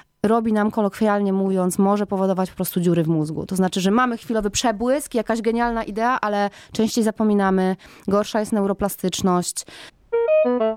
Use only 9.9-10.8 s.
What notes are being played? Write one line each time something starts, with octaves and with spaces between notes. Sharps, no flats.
A#4
D#5
B3
A3